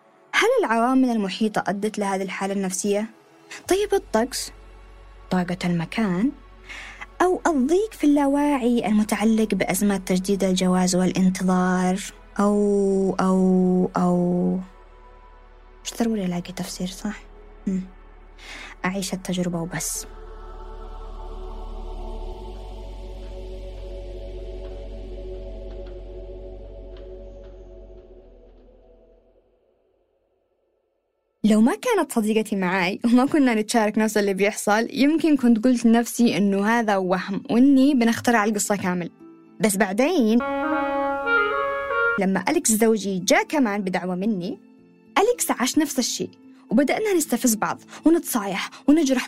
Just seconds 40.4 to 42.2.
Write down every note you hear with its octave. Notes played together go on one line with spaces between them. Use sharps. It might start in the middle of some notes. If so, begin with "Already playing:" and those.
Already playing: C#4
D#4
C#4
A#4
G#4
C#5
A#4